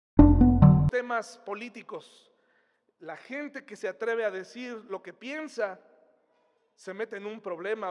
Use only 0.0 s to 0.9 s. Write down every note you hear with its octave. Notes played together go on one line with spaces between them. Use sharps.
F1 D4
B3
D3 F#3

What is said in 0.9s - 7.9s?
temas políticos. La gente que se atreve a decir lo que piensa se mete en un problema